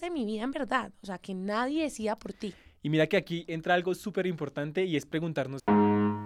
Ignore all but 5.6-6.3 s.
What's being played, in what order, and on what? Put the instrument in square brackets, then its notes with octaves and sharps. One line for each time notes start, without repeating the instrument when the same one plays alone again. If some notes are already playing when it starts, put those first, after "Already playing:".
[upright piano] G#2